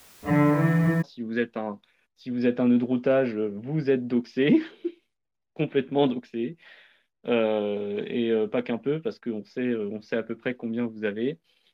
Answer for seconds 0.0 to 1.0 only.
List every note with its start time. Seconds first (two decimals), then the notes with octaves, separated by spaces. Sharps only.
0.25 D3
0.54 E3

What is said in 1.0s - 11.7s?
Si vous êtes un, si vous êtes nœud de routage, vous êtes doxé, complètement doxé. Et pas qu'un peu, parce qu'on sait, on sait à peu près combien vous avez.